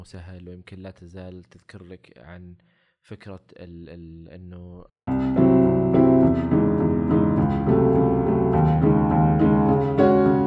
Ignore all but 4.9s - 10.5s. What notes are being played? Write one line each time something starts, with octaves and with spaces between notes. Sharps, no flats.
C2
C3 F#3 C4 E4
C2
C3 F#3 C4 E4
E2
C#3 E3 G#3 D#4
E2
C#3 E3 G#3 D#4
C#2
C3 F#3 A3
C#2
C3 F#3 A3
D#2
C#3 G#3 D#4
D#2
C#3 G#3 D#4
C#3
G#3 C#4 F#4 C#5
C#3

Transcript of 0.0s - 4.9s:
سهل ويمكن لا تزال تذكر لك عن فكرة ال ال إنه